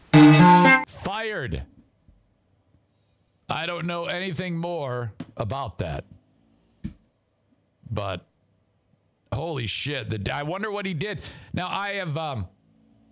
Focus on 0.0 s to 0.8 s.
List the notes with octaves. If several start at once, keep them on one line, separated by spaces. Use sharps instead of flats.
D3
F3
C4